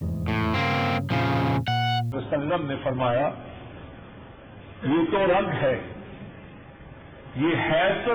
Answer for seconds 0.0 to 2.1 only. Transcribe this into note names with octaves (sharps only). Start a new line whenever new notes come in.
F1 E2 G#2
A2
G2 C#3 A#3 C4
F2 A#2 C#3 F3 C4
A#2 F#5